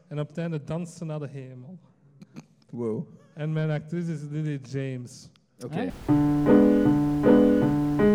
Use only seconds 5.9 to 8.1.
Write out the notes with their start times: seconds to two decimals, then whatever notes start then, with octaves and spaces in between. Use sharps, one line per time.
6.08 D3
6.46 G#3 B3 D4
6.85 D3
7.23 G#3 B3 D4
7.62 D3
7.99 G#3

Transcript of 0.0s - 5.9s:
En op het einde danst ze naar de hemel. Wow. En mijn actrice is Lily James. Oké, Ah, ja.